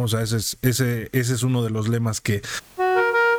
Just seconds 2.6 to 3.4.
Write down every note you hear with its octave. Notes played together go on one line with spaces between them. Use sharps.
F#4
A#4
A#4